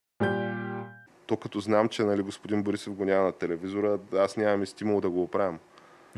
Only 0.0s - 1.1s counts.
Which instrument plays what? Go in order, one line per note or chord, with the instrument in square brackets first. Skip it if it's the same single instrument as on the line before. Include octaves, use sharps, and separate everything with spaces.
[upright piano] A#2 G3 G4 G6